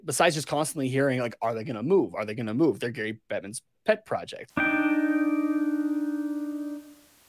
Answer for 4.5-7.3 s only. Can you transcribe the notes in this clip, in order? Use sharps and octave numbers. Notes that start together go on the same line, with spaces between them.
D4 D#4 G5